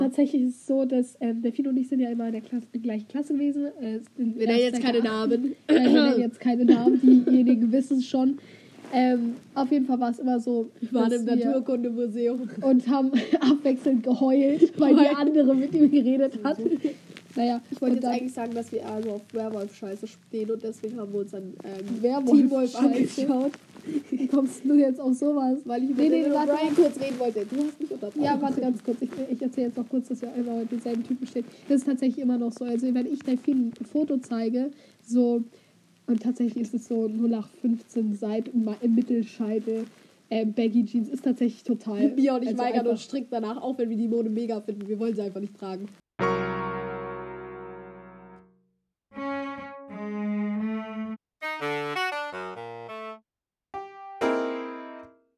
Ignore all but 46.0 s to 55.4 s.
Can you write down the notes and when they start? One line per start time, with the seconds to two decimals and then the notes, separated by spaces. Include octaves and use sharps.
46.19 C2 F#3 A#4 C#6
49.15 C#4
49.90 G#3
50.60 A3
51.42 D#4
51.61 D3
51.95 F#4
52.12 D4
52.32 F#2
52.56 A#2
52.88 A3
53.74 G4
54.21 A#3 C4 D#4 E4 G#4 A#4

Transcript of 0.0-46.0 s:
tatsächlich ist es so, dass ähm, Delfin und ich sind ja immer in der, Klasse, in der gleichen Klasse gewesen. Äh, in Wir nennen jetzt keine. Namen. Ja, ich nenne jetzt keine Namen, diejenigen wissen es schon. Ähm, auf jeden Fall war es immer so, Wir waren dass im wir- Naturkundemuseum. und haben abwechselnd geheult, weil die andere mit ihm geredet hat. Naja, Ich wollte jetzt dann eigentlich sagen, dass wir also auf Werwolf-Scheiße stehen und deswegen haben wir uns an ähm, Werwolf Teen Wolf Scheiße. angeschaut. Wie kommst du jetzt auf sowas? Weil ich Nee, nee, warte, O'Brien kurz reden wollte. Du hast mich unterbrochen. Ja, warte ganz kurz. Ich, ich erzähle jetzt noch kurz, dass wir immer mit denselben Typen stehen. Das ist tatsächlich immer noch so. Also, wenn ich Delfin ein Foto zeige, so, und tatsächlich ist es so 0815 Seiten im Mittelscheitel, äh, Baggy Jeans, ist tatsächlich total. Bia und ich also weigern uns strikt danach, auch wenn wir die Mode mega finden. Wir wollen sie einfach nicht tragen.